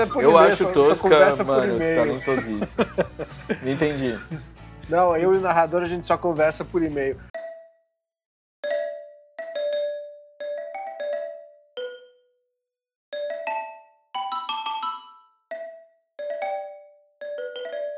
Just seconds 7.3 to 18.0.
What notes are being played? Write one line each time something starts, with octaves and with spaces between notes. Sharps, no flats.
E5
D5
E5
E5
D5
D5
D5
E5
G5
E5
D5
E5
B4
D5
E5
E5 A5
G5 B5
B5 E6
A5 D6
A5 D6
B5 E6
E5
D5
E5
D5 G5
D5
B4
B4
E5
D5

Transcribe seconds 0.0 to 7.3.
é eu acho só- Tosca, conversa por mano, e-mail. talentosíssimo. Entendi. Não, eu e o narrador a gente só conversa por e-mail.